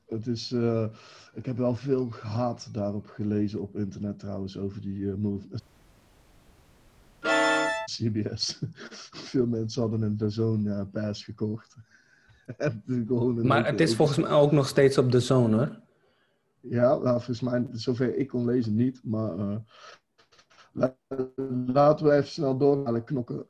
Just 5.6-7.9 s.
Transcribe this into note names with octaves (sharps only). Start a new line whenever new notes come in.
D#3 C#4 E5 A5 F6 A6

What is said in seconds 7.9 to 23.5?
CBS. veel mensen hadden een DAZN uh, pass gekocht. Maar het is volgens mij ook nog steeds op de zone hoor. Ja, nou, volgens mij, zover ik kon lezen niet, maar eh, laten we even snel doorhalen, knokken.